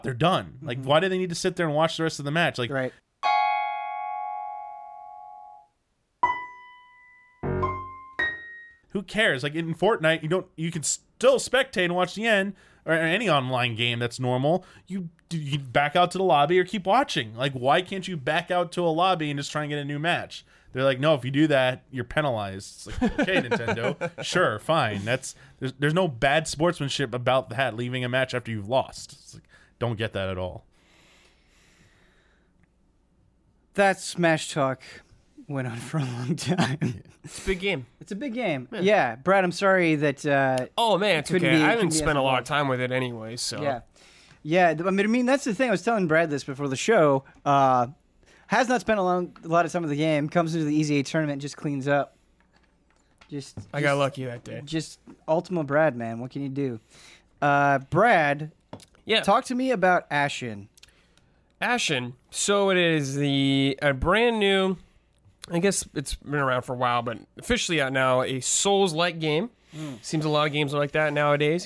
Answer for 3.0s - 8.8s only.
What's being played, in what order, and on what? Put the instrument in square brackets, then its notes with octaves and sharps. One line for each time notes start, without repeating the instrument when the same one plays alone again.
[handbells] F5 F#5 G#5 C#6
[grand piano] B5
F#1
C6
A#6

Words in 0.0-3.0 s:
They're done. Like, mm-hmm. why do they need to sit there and watch the rest of the match? Like, Right.